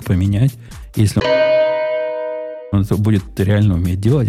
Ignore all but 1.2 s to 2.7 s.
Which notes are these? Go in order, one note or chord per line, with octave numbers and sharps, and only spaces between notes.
D#4 B4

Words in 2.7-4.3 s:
он это будет реально уметь делать,